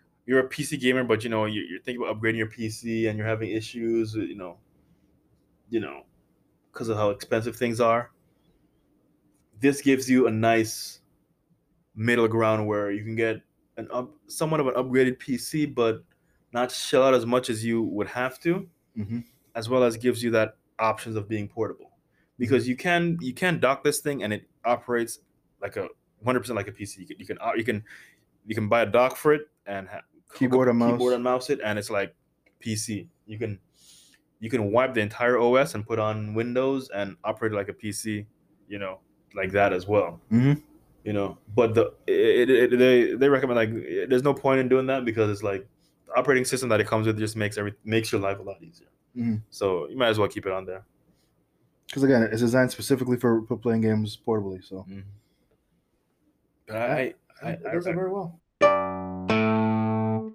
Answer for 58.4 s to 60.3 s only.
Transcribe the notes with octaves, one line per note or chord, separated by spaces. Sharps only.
F#2 D5
A2 A3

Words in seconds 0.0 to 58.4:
you're a PC gamer, but you know you- you're thinking about upgrading your PC and you're having issues, you know, you know, because of how expensive things are. This gives you a nice middle ground where you can get an up, somewhat of an upgraded PC, but not shell out as much as you would have to, hmm as well as gives you that options of being portable, because you can you can dock this thing and it operates like a 100 percent like a PC. You can you can uh, you can you can buy a dock for it and ha- Keyboard and mouse. keyboard and mouse it, and it's like PC. You can you can wipe the entire OS and put on Windows and operate like a PC, you know, like that as well. hmm You know, but the it, it, it- they they recommend like there's no point in doing that because it's like the operating system that it comes with just makes every makes your life a lot easier. Mhm. So you might as well keep it on there. Because again, it's designed specifically for, for playing games portably. So But I I, I, it does it very well.